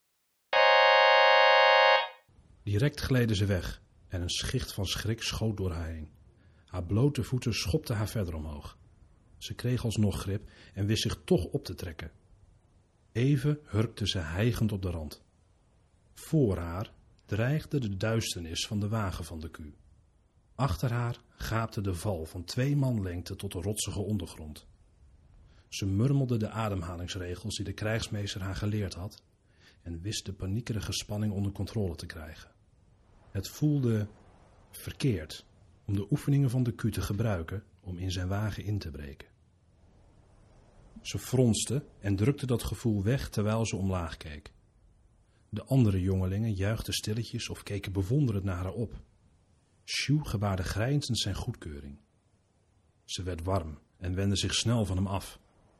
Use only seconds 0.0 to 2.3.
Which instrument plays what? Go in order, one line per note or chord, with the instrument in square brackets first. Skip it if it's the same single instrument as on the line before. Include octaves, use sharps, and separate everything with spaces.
[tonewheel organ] C5 C#5 D#5 F#5 G#5 A#5